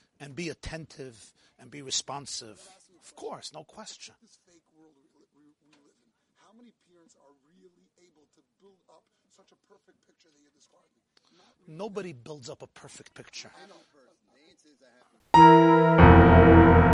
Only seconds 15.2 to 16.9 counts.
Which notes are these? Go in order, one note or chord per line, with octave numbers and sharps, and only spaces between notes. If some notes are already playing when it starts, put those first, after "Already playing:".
E3 E4 A#4 A#5
E1 F2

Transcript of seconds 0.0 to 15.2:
and be attentive and be responsive. Of course, no question. This fake world we, li- we, we live in, how many parents are really able to build up such a perfect picture that you're describing? Nobody builds up a perfect picture.